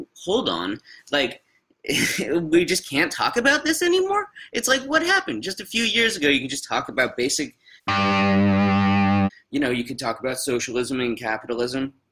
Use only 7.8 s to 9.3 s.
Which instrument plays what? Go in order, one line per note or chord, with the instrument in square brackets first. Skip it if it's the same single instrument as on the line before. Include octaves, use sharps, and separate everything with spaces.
[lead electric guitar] G2